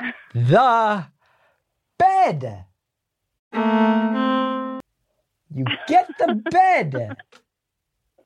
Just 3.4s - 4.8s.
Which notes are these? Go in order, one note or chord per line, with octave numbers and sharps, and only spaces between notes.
A3 A#3
C4